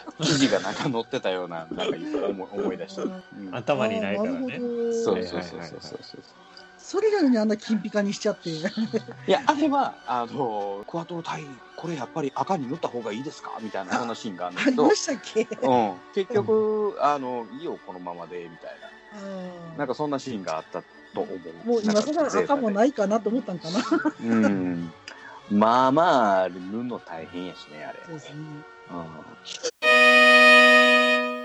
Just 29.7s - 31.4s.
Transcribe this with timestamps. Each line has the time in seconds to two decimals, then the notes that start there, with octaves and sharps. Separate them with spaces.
29.84 B3 D#5